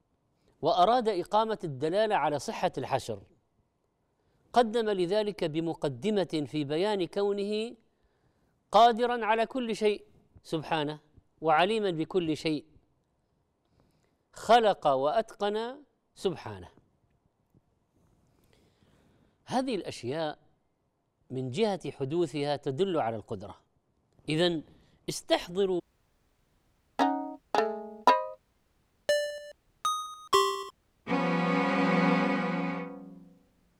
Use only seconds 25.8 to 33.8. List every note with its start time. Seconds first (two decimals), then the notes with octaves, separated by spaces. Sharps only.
26.99 C#4 D#4 F#5
27.55 G#3 A3
28.07 C5 D#5 B5
29.09 D5
29.85 D#6
30.33 G4 C6 C#6
31.07 F3 G3 B3 C#4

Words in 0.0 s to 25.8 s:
وأراد إقامة الدلالة على صحة الحشر قدم لذلك بمقدمة في بيان كونه قادرا على كل شيء سبحانه وعليما بكل شيء خلق وأتقن سبحانه. هذه الأشياء من جهة حدوثها تدل على القدرة. اذا استحضروا